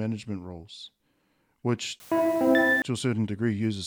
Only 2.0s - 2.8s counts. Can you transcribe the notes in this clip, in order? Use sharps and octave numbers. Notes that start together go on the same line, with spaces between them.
E4
C4
A6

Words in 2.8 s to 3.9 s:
to a certain degree uses